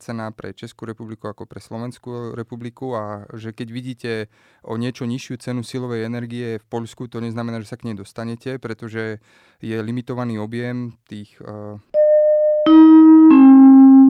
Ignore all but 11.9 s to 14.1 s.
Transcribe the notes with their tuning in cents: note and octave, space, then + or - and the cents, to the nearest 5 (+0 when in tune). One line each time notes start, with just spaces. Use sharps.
D#5 -45
D#4 +35
C4 +40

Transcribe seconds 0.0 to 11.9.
cena pre Českú republiku ako pre Slovenskú republiku a že keď vidíte o niečo nižšiu cenu silovej energie v Poľsku, to neznamená, že sa k nej dostanete, pretože je limitovaný objem tých e,